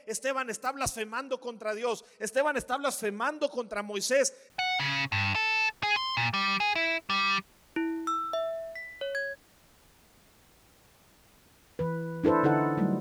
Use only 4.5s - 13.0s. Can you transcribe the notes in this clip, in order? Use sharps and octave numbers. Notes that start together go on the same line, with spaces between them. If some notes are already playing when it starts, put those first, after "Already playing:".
F#5
C#3
G2
A4
G#4
C6
A#2
G3
G#4
E4
G3
E4
E6
E5
B6
C#5
G#6
E3 B4
D4 E4 A4 B4 C5
D3 D#4 E4 A4 F#5
F#3 G3 A3 E4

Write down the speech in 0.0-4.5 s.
Esteban está blasfemando contra Dios. Esteban está blasfemando contra Moisés.